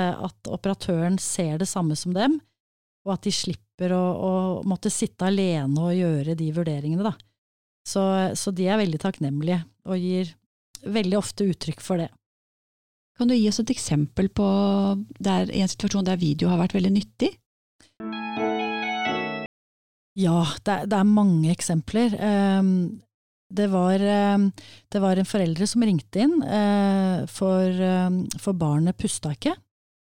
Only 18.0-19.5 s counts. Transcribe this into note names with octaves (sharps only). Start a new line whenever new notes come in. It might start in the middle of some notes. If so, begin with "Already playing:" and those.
Already playing: A3 E4 A4
G#5
A3 E4 A4 E5 F#5
G#5
F#5
D#3 A3 C#4 F#4 E5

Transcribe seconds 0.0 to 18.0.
at operatøren ser det samme som dem, og at de slipper å, å måtte sitte alene og gjøre de vurderingene, da. Så, så de er veldig takknemlige, og gir veldig ofte uttrykk for det. Kan du gi oss et eksempel på der, en situasjon der video har vært veldig nyttig?